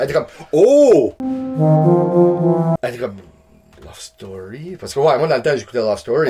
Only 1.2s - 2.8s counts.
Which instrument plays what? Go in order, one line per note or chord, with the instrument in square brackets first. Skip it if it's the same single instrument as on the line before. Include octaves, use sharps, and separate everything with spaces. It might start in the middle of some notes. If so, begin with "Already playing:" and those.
Already playing: [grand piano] C4
[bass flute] D#3
F3
F3
E3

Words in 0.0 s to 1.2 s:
Elle dit comme, Oh!